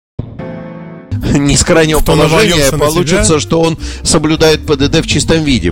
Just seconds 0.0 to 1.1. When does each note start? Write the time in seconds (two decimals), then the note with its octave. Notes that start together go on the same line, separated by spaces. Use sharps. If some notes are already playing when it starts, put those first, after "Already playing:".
0.19 A2
0.39 B2 E3 F#3 A3 C4 C#4